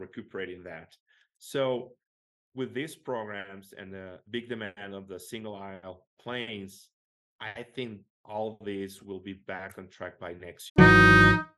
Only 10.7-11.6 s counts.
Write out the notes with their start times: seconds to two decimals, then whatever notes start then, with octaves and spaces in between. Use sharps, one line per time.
10.78 G#1 E3 F#3 D#4